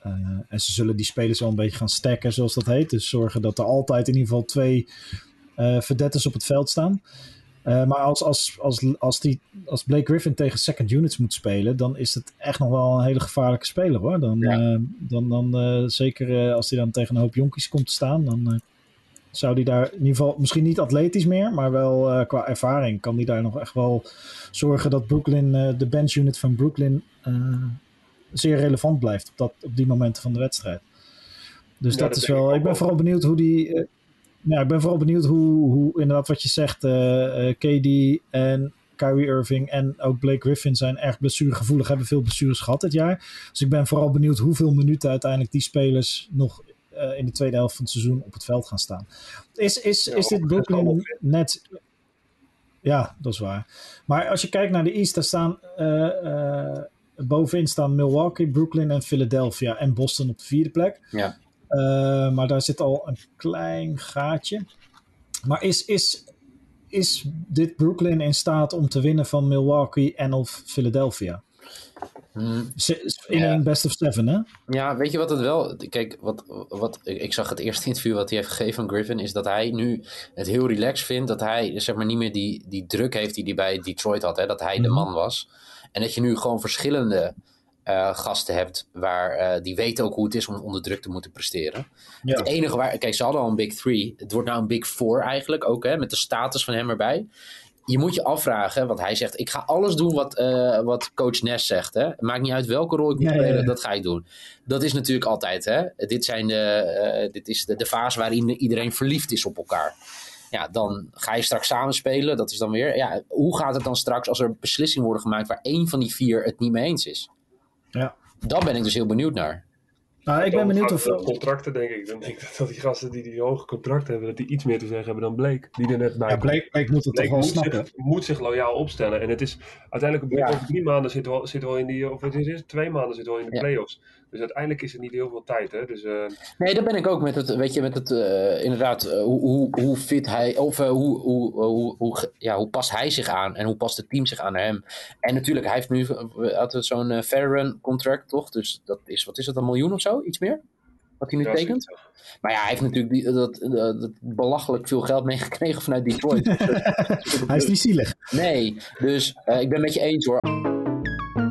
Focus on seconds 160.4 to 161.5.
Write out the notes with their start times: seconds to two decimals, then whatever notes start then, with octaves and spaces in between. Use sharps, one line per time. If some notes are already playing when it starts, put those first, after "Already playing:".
160.44 A2 D#3 D#4 C6 D7 E7
160.65 C#4 E4 G#4 B4 C#5
160.86 C3 D4 E4
161.03 A1 G#6
161.19 C#6
161.36 A2 A#3 F6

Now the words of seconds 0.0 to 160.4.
en ze zullen die spelers wel een beetje gaan stacken, zoals dat heet. Dus zorgen dat er altijd in ieder geval twee verdetters op het veld staan. Uh, maar als, als, als, als, die, als Blake Griffin tegen second units moet spelen, dan is het echt nog wel een hele gevaarlijke speler hoor. Dan, ja. uh, dan, dan uh, zeker als hij dan tegen een hoop jonkies komt te staan, dan zou hij daar in ieder geval misschien niet atletisch meer, maar wel qua ervaring kan hij daar nog echt wel zorgen dat Brooklyn, de bench unit van Brooklyn, zeer relevant blijft op, dat, op die momenten van de wedstrijd. Dus ja, dat, dat is wel. Ik, ik ben vooral benieuwd hoe die ja, ik ben vooral benieuwd hoe, hoe inderdaad wat je zegt, uh, uh, KD en Kyrie Irving en ook Blake Griffin zijn erg blessuregevoelig, hebben veel blessures gehad dit jaar. Dus ik ben vooral benieuwd hoeveel minuten uiteindelijk die spelers nog eh, in de tweede helft van het seizoen op het veld gaan staan. Is, is, is dit Brooklyn net... Ja, dat is waar. Maar als je kijkt naar de East, daar staan... eh, eh, bovenin staan Milwaukee, Brooklyn en Philadelphia. En Boston op de vierde plek. Ja. Eh, maar daar zit al een klein gaatje. Maar is, is, is dit Brooklyn in staat om te winnen van Milwaukee en of Philadelphia? Hmm. In Ja. één best of seven, hè? Ja, weet je wat het wel... Kijk, wat, wat, ik ik zag het eerste interview wat hij heeft gegeven van Griffin... is dat hij nu het heel relaxed vindt... dat hij zeg maar niet meer die, die druk heeft die hij bij Detroit had. Hè, dat hij de Mhm. man was. En dat je nu gewoon verschillende eh, gasten hebt... Waar, eh, die weten ook hoe het is om onder druk te moeten presteren. Ja. Het enige waar... Kijk, ze hadden al een Big Three. Het wordt nou een Big Four eigenlijk ook, hè, met de status van hem erbij. Je moet je afvragen, want hij zegt: Ik ga alles doen wat, eh, wat coach Ness zegt. Hè. Maakt niet uit welke rol ik moet spelen, dat ga ik doen. Dat is natuurlijk altijd. Hè. Dit, zijn de, dit is de, de fase waarin iedereen verliefd is op elkaar. Ja, dan ga je straks samenspelen. Dat is dan weer. Ja, hoe gaat het dan straks als er beslissingen worden gemaakt waar één van die vier het niet mee eens is? Ja. Dan ben ik dus heel benieuwd naar. Nou, ik ben benieuwd of... contracten, denk ik. Dan denk ik dat die gasten die die hoge contracten hebben, dat die iets meer te zeggen hebben dan Blake. Die er net bij Ja. Blake, Blake moet het toch wel moet snappen. zich, moet zich loyaal opstellen. En het is uiteindelijk Ja. over drie maanden zitten we, al- zitten we al in die, of het is, twee maanden zitten we al in de Ja. Dus uiteindelijk is er niet heel veel tijd. Hè? Dus eh, Nee, daar ben ik ook met het, weet je, met het, eh, inderdaad, eh, hoe, hoe, hoe fit hij, of hoe, hoe, hoe, hoe, ja, hoe past hij zich aan en hoe past het team zich aan hem. En natuurlijk, hij heeft nu het zo'n uh, run contract, toch? Dus dat is, wat is het, een miljoen of zo? Iets meer? Wat hij nu tekent? Maar ja, hij heeft natuurlijk die, dat, eh, dat belachelijk veel geld meegekregen vanuit Detroit. Hij is niet zielig. Nee, dus eh, ik ben met je eens hoor.